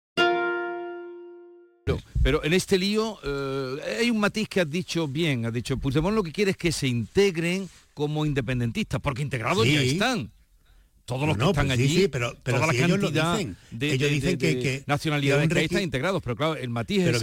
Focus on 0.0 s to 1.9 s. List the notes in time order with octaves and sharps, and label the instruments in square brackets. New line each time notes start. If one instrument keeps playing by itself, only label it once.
[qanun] F4 A#4 F5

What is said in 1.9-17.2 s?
Pero, pero en este lío eh, hay un matiz que has dicho bien, has dicho, Puigdemont lo que quiere es que se integren como independentistas, porque integrados ya están todos los que están pues allí, sí, pero, pero toda la ellos lo dicen. De, ellos dicen que, que, nacionalidades que, están integrados, pero claro, el matiz pero, es